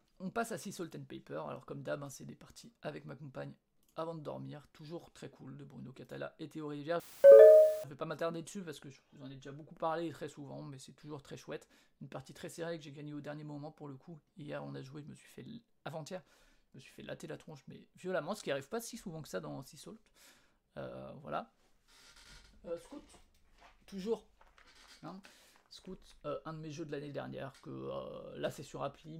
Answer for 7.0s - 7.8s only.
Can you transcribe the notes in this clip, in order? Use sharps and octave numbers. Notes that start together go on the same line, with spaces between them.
C#5
A4
D#5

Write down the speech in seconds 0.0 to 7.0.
On passe à Sea Salt and Paper. Alors, comme d'hab, hein, c'est des parties avec ma compagne avant de dormir. Toujours très cool de Bruno Catala et Théo Rivière.